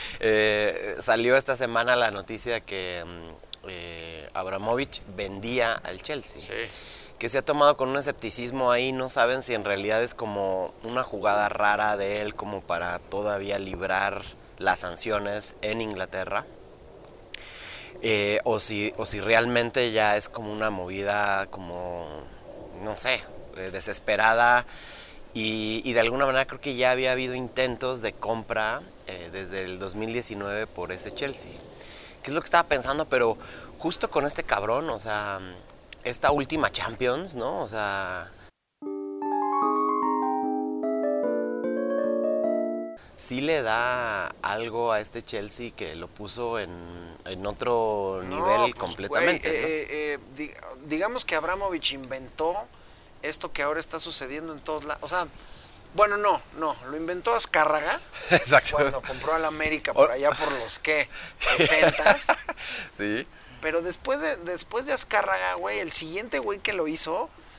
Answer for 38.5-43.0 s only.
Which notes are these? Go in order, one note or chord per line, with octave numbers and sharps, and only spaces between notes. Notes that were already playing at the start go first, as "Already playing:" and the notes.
D4 G4
D4 G4 A5
G#5
C6
C#6
C4 D#4 G#4 D#6
C#6
C6
C4 D#4 G#4 A#5
G5
C4 D#4 G#4
C4 D#4 G#4 E5
D5
A#3 D4 F4 A4 B4
A#3 D4 F4 A4 C5
C#5
C#5
D5
A#3 D4 F4 A4 C#5
D#5
A#3 D4 F4 A4 E5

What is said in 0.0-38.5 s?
Eh, salió esta semana la noticia que mm, eh, Abramovich vendía al Chelsea. Sí. Que se ha tomado con un escepticismo ahí, no saben si en realidad es como una jugada rara de él como para todavía librar las sanciones en Inglaterra. Eh, o, si, o si realmente ya es como una movida como, no sé, desesperada y, de alguna manera creo que ya había habido intentos de compra eh, desde el 2019 por ese Chelsea. ¿Qué es lo que estaba pensando? Pero justo con este cabrón, o sea, esta última Champions, ¿no? O sea,